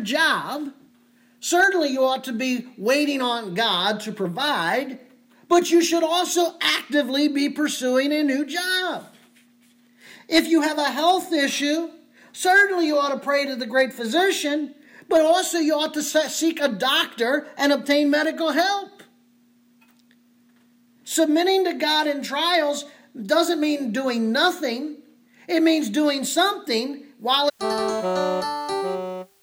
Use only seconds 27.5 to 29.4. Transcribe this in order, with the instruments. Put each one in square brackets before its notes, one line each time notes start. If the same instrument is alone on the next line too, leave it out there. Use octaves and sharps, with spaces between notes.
[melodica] A3 [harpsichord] G4
[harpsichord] A4
G4
E4
[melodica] F#3
[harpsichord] D4
[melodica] D4 [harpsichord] A4
[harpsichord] G4
[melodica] F#3